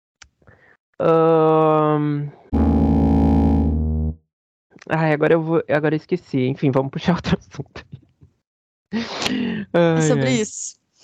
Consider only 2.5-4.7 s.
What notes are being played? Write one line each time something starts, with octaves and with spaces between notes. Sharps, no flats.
A1 D#2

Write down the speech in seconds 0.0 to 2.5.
Uh,